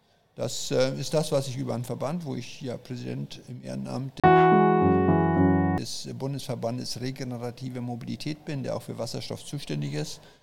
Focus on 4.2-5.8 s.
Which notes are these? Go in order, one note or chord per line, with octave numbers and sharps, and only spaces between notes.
E3 F#4
G#3
F#2
E3
F#2